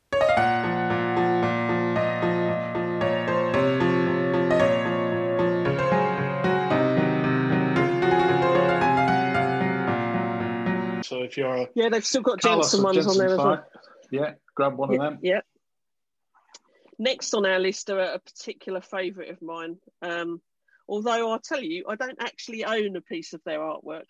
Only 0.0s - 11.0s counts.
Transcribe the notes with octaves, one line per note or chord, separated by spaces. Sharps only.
C#5
D#5
F5
A#2 F#5
F3
A#2
F3
A#2
F3
A#2 D#5
F3
A#2
F3
A#2 C#5
F3 C5
C3 C#5
F3
C3
F3
D#5
A#2 C#5
F3
A#2
F3
C#3 C#5
C5
F#3 G#4
C#3
F#3 F#4
C3 D#4
D#3 F#3
C3
D#3 F#3
C#3 F4
F3 F#4
G#4
F#4
C#3 G#4
C5
F3 C#5
F5
C3 G#5
F5
F#3 F#5
C3 F5
F#3
A#2
F#3
A#2
F#3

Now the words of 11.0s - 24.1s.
So if you're a yeah, they've still got Jensen ones Jensen on there as well. Yeah, grab one yeah, of them. Yeah. Next on our list are a particular favourite of mine. Um, although I'll tell you, I don't actually own a piece of their artwork.